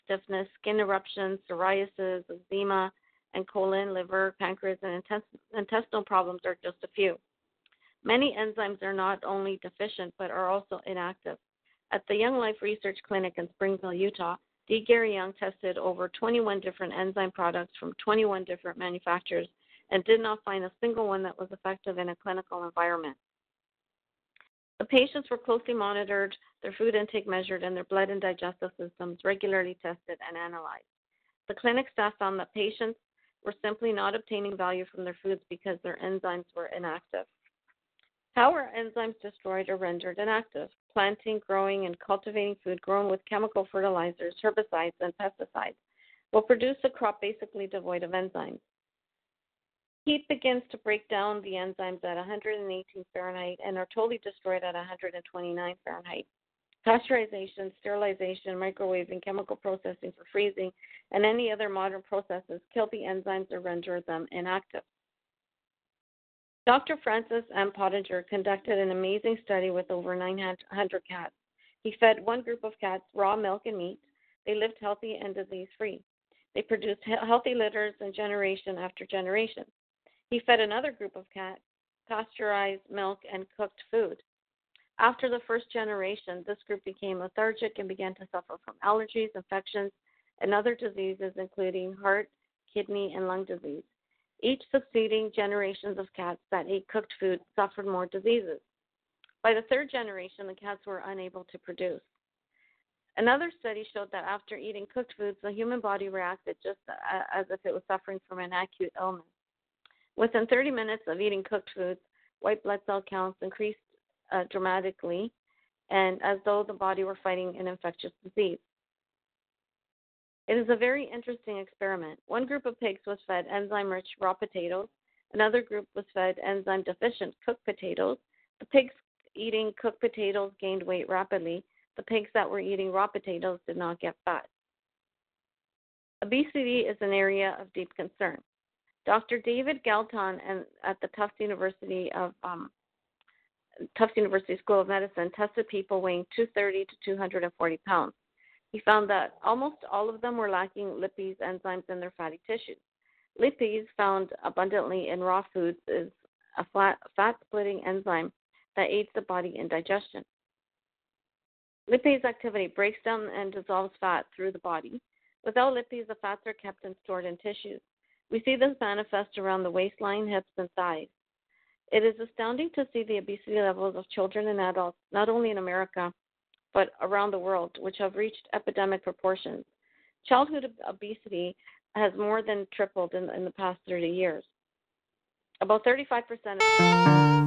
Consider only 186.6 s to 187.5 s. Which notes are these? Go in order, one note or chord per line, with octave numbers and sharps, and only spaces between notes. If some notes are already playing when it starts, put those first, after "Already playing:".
Already playing: A4
F3
A#4
D3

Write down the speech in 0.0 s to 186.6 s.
stiffness, skin eruptions, psoriasis, eczema, and colon, liver, pancreas, and intestinal problems are just a few. Many enzymes are not only deficient but are also inactive. At the Young Life Research Clinic in Springville, Utah, D. Gary Young tested over 21 different enzyme products from 21 different manufacturers and did not find a single one that was effective in a clinical environment. The patients were closely monitored, their food intake measured, and their blood and digestive systems regularly tested and analyzed. The clinic staff found that patients were simply not obtaining value from their foods because their enzymes were inactive. How are enzymes destroyed or rendered inactive? Planting, growing, and cultivating food grown with chemical fertilizers, herbicides, and pesticides will produce a crop basically devoid of enzymes. Heat begins to break down the enzymes at 118 Fahrenheit and are totally destroyed at 129 Fahrenheit. Pasteurization, sterilization, microwaving, chemical processing for freezing, and any other modern processes kill the enzymes or render them inactive. Dr. Francis M. Pottenger conducted an amazing study with over 900 cats. He fed one group of cats raw milk and meat. They lived healthy and disease free. They produced healthy litters and generation after generation. He fed another group of cats pasteurized milk and cooked food. After the first generation, this group became lethargic and began to suffer from allergies, infections, and other diseases, including heart, kidney, and lung disease. Each succeeding generations of cats that ate cooked food suffered more diseases. By the third generation, the cats were unable to produce. Another study showed that after eating cooked foods, the human body reacted just as if it was suffering from an acute illness. Within 30 minutes of eating cooked foods, white blood cell counts increased uh, dramatically and as though the body were fighting an infectious disease. It is a very interesting experiment. One group of pigs was fed enzyme rich raw potatoes, another group was fed enzyme deficient cooked potatoes. The pigs eating cooked potatoes gained weight rapidly. The pigs that were eating raw potatoes did not get fat. Obesity is an area of deep concern. Dr. David Galton and at the Tufts University of um, Tufts University School of Medicine tested people weighing 230 to 240 pounds. He found that almost all of them were lacking lipase enzymes in their fatty tissues. Lipase, found abundantly in raw foods, is a fat splitting enzyme that aids the body in digestion. Lipase activity breaks down and dissolves fat through the body. Without lipase, the fats are kept and stored in tissues. We see this manifest around the waistline, hips, and thighs. It is astounding to see the obesity levels of children and adults, not only in America, but around the world, which have reached epidemic proportions. Childhood obesity has more than tripled in, in the past 30 years. About 35%